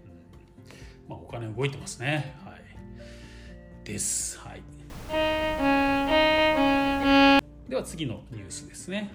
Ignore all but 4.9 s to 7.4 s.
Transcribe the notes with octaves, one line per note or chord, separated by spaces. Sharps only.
D#4
C#4
D#4
C#4
C#4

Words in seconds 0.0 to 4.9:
うんまあ、お金動いてますね。はい。です。はい。